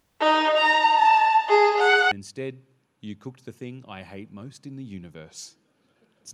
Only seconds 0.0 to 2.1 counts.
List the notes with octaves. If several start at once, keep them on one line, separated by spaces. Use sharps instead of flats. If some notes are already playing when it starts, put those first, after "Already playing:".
D#4
A#5
A5
G#4
F#5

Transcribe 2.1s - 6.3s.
instead, you cooked the thing I hate most in the universe. It's